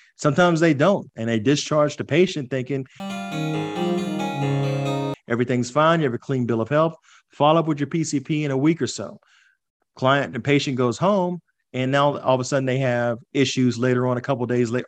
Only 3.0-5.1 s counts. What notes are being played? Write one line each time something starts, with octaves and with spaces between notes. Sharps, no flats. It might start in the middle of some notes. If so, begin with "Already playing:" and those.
Already playing: G3
F4
D#3 C#4
G#2
F3 G3
F4
D#3
C#4
C#3
G#2
F3
D#4